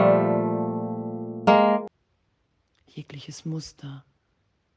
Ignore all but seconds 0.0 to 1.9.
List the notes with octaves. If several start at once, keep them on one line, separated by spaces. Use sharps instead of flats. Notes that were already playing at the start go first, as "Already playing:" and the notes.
Already playing: A#2 F3 G3 A3
G#3 A#3